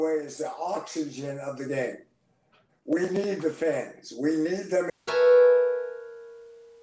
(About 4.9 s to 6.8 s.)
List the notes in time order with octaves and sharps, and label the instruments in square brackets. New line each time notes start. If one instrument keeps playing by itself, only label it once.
[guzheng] A#4 B4 C#5 E5 G#5 A5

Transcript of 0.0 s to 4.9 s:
ways the oxygen of the game. We need the fans. We need them